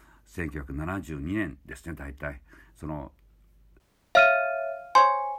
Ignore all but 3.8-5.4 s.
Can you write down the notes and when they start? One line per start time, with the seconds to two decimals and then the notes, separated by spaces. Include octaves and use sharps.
4.15 C#5 E5 F5 F6 D#7
4.95 C5 C#5 G#5